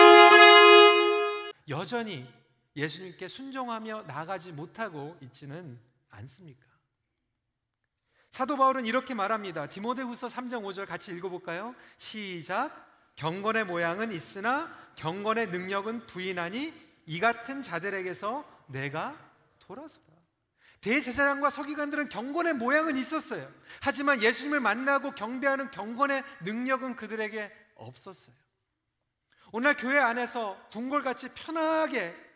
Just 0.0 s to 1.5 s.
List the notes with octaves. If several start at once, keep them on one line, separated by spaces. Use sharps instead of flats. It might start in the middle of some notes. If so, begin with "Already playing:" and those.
Already playing: F4 G#4
F4 G#4